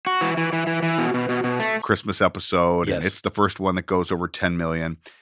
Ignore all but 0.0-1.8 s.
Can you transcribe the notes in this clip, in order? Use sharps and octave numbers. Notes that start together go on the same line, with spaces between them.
F#4
E3
E3
E3
E3
E3
B2
B2
B2
B2
A3